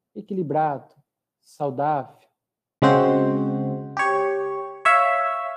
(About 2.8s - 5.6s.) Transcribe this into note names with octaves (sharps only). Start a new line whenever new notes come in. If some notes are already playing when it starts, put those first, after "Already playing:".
C#3 G#3 C4 F#4 C5
G4 C#5
C#5 E5 F5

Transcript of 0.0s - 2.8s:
equilibrado, saudável,